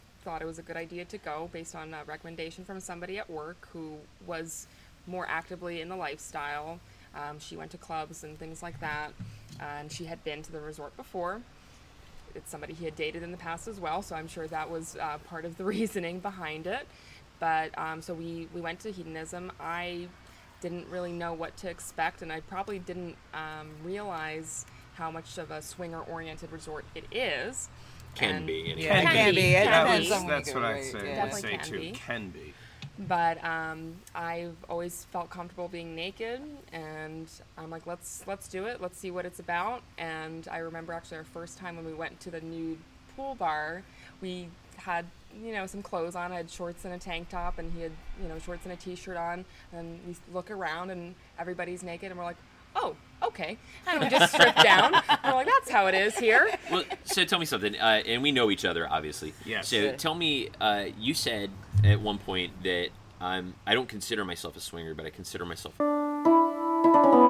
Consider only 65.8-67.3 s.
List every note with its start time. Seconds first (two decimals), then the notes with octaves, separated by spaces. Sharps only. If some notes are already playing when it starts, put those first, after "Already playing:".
Already playing: D4
66.25 E4
66.84 E4
66.94 D4
67.04 C#4
67.12 B3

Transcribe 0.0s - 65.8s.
thought it was a good idea to go based on a recommendation from somebody at work who was more actively in the lifestyle. Um, she went to clubs and things like that, and she had been to the resort before. It's somebody he had dated in the past as well, so I'm sure that was uh, part of the reasoning behind it. But um, so we we went to hedonism. I didn't really know what to expect, and I probably didn't um, realize how much of a swinger-oriented resort it is. Can And- be. Anyway. Yeah, Can can be, be. Can be. was, that's what I'd say, yeah. Definitely say can too. be. Can be. but um, I've always felt comfortable being naked, and I'm like, let's let's do it. Let's see what it's about. And I remember actually our first time when we went to the nude pool bar, we had you know some clothes on. I had shorts and a tank top, and he had you know shorts and a t-shirt on. And we look around, and everybody's naked, and we're like. Oh, okay. And we just stripped down. And we're like, that's how it is here. well, so tell me something, uh, and we know each other, obviously. Yes. So Yeah. tell me, uh, you said at one point that I'm I don't consider myself a swinger, but I consider myself